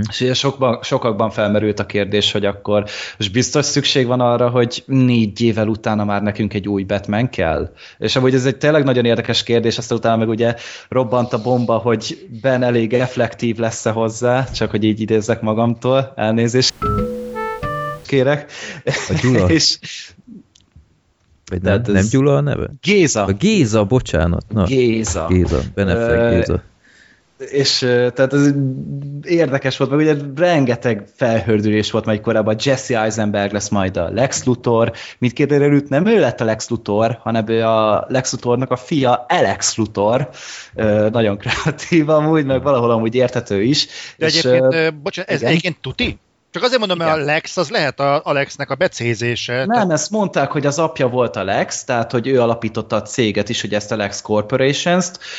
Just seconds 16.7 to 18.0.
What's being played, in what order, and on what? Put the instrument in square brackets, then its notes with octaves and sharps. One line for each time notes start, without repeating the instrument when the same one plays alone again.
[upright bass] C2 G#2 [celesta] G#4 E6
[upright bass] A3 F4 [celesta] B4
[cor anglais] A4
[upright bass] D3 [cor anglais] D5